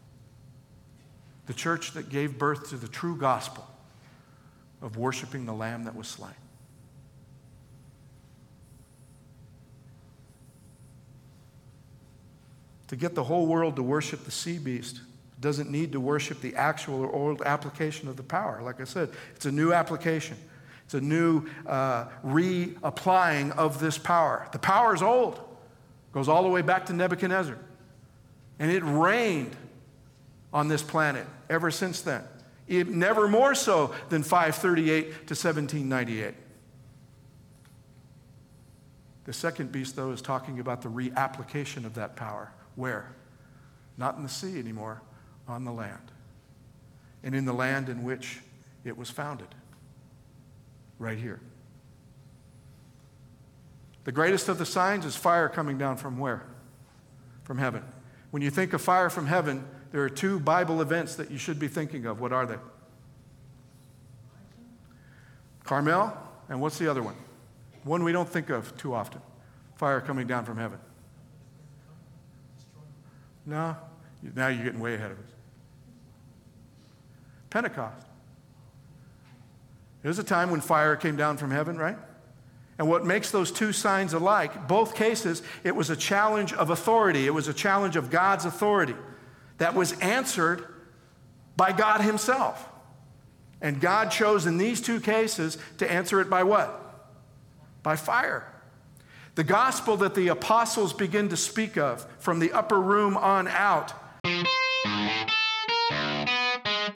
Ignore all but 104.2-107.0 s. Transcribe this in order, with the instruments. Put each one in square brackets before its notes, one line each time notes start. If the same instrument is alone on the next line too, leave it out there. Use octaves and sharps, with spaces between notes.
[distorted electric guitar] F3
C5
G#2
A2
A4
A#4
D2
B3
G#3